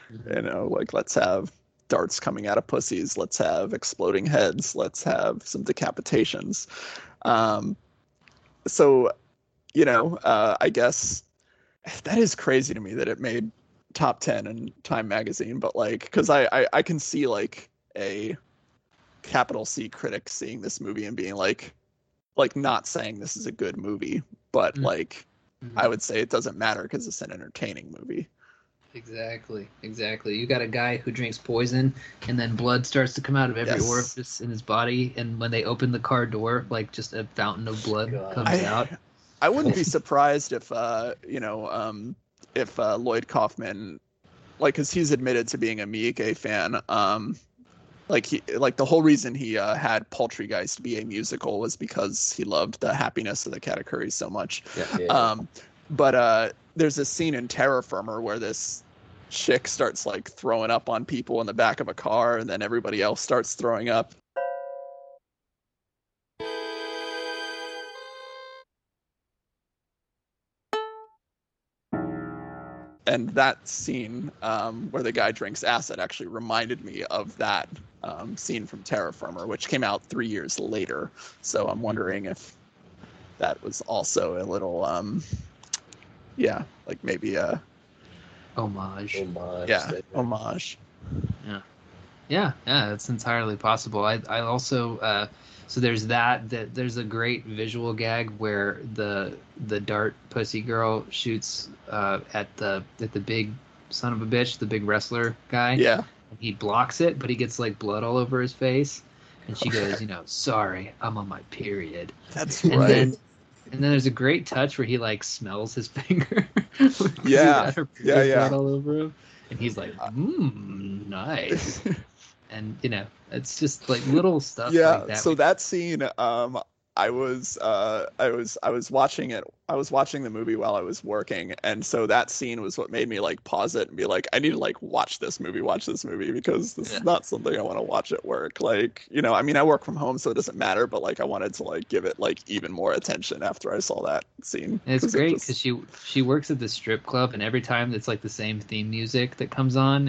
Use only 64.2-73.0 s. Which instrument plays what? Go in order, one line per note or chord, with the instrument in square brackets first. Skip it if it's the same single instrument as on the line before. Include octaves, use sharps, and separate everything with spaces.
[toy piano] C5 C#5 F5 B5
[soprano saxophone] E4 [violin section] G#4 B4 G6 [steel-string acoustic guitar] A4
[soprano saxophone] C5
[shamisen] A4
[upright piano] B1 E2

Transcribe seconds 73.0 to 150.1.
And that scene um, where the guy drinks acid actually reminded me of that um, scene from Terror Firmer, which came out three years later. So I'm wondering if that was also a little, um, yeah, like maybe a Homage. Homage yeah there. homage. Yeah, yeah, yeah. it's entirely possible. I I also uh, so there's that that there's a great visual gag where the the dart pussy girl shoots uh, at the at the big son of a bitch, the big wrestler guy. Yeah, and he blocks it, but he gets like blood all over his face. And she goes, you know, sorry, I'm on my period. that's And right. then and then there's a great touch where he like smells his finger. Yeah, yeah, yeah. all over him. And he's like, mmm, nice. and you know, it's just like little stuff yeah like that. so that scene um i was uh i was i was watching it i was watching the movie while i was working and so that scene was what made me like pause it and be like i need to like watch this movie watch this movie because this Yeah. is not something i want to watch at work like you know i mean i work from home so it doesn't matter but like i wanted to like give it like even more attention after i saw that scene And it's 'Cause it great just- because she she works at the strip club, and every time it's like the same theme music that comes on.